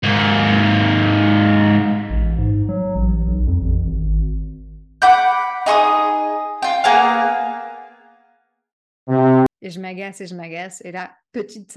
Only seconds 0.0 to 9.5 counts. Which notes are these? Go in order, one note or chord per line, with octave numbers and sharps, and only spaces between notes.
G#2 A#3
A1
G#2
F#3
A1
B1
F2
A1
G#1
F#5 B5 D6 G6
D#4 G#4 C#6 D#6
F4 G5
A#3 B3 G#4 F5
C3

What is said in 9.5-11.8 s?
Et je m'agace et je m'agace. Et là, petite